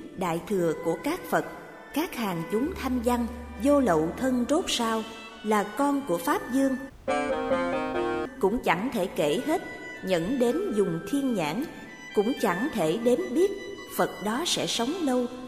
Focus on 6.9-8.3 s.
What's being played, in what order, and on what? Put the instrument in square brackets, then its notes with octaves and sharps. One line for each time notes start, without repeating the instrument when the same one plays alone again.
[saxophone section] D3 [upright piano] C4
[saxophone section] D#3 [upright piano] C4
[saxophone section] F3 [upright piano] C4
[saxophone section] D#3 [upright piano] C4
[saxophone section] D#3 [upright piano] F4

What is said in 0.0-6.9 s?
đại thừa của các phật, các hàng chúng thanh văn, vô lậu thân rốt sao, là con của pháp dương